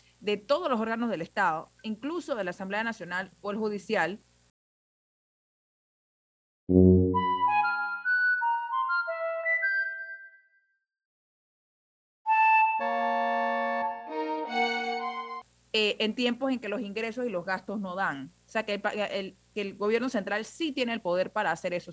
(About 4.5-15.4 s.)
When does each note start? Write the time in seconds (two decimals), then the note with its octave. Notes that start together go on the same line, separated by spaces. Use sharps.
6.70 F#2
7.14 B5
7.47 G#5
7.64 F6
8.05 F#6
8.41 A#5
8.72 C6
8.89 F6
9.07 E5
9.45 B6
9.62 G6
12.27 A5
12.80 A#3 C#5 A5
14.09 D#4 A#4
14.48 A#3 F#5 G5 C#7
14.99 C6